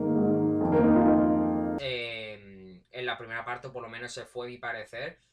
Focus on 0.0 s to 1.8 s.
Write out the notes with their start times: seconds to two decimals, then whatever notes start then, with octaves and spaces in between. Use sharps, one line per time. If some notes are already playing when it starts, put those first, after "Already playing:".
Already playing: G#2 D#3 A#3
0.15 G#2 D#3
0.61 F2 D#3
0.72 A#3
0.83 D#4
0.96 F4